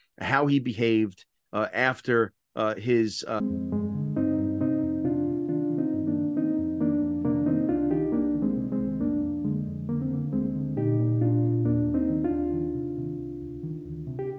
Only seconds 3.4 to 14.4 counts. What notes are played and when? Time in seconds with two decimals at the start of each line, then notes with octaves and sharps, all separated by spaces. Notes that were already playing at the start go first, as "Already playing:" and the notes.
Already playing: G#3 C4
3.50 F2
3.72 G2 G#3
3.94 D3
4.16 G2 C4 D#4
4.38 G2
4.61 C3 C4 D#4
4.83 F2
5.04 C3 D4 F4
5.27 C3
5.49 D#3 D4 F4
5.70 D#3
5.78 C4 D#4
5.93 G2
6.07 A#3 D4
6.15 D#3
6.37 D#3 C4 D#4
6.58 F2
6.80 D#3 A#3 D4
7.02 F2
7.25 C3 A#3 D4
7.46 D#3 C4 D#4
7.69 C2 D4 F4
7.91 D#3 D#4 G4
8.12 C2 A#3 D4
8.35 D#3
8.42 G#3 C4
8.56 C3
8.72 G#3 C4
8.79 C2
9.00 F2 A#3 D4
9.23 F2
9.44 D3 G#3
9.67 F2
9.88 D3 A#3
10.02 C4
10.10 D3 A#3
10.33 D2 G#3 C4
10.55 D3
10.77 A#2 D#4 G4
11.00 A#2
11.21 A#2 D4 F4
11.43 A#2
11.65 D#2 A#3 D4
11.87 D#2
11.94 C4 D#4
12.10 D#3
12.24 D4 F4
12.31 D#2
12.53 D#3
12.75 C3
12.97 C3
13.19 C2
13.42 D2
13.63 D#3
13.86 D2
14.07 C3
14.19 G4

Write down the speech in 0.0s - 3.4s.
How he behaved uh, after his